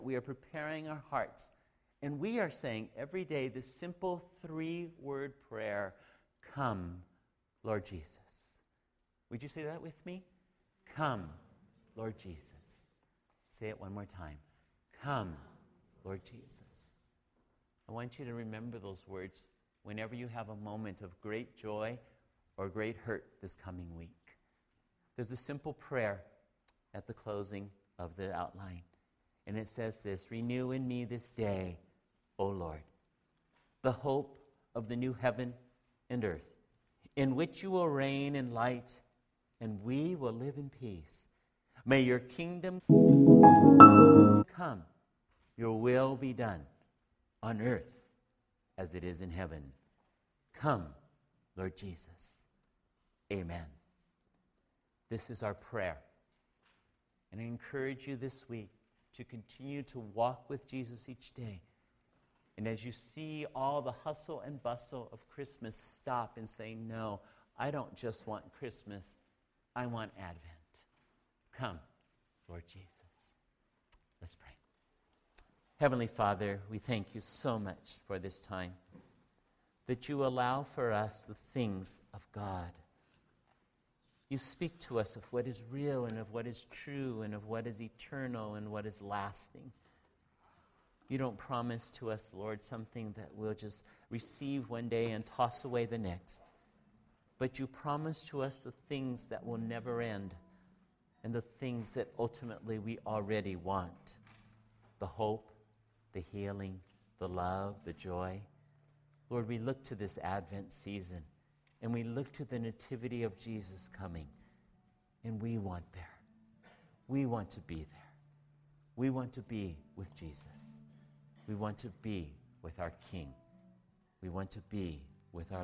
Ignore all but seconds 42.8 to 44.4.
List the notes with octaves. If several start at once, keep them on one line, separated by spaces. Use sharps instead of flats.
E3 G#3 B3
C#3
E3 G#3 B3
G#2 G#5
D#3 A#3 C#4
G#2 E6
D#3 A#3 C#4
G#2